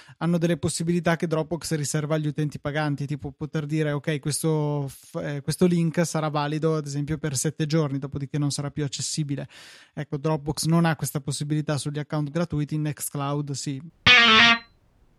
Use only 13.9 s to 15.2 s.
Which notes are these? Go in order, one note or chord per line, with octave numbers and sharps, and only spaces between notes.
B3
A#3
A3
A#3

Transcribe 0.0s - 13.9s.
hanno delle possibilità che Dropbox riserva agli utenti paganti tipo poter dire ok questo, eh, questo link sarà valido ad esempio per sette giorni dopodiché non sarà più accessibile. Ecco Dropbox non ha questa possibilità sugli account gratuiti Nextcloud sì.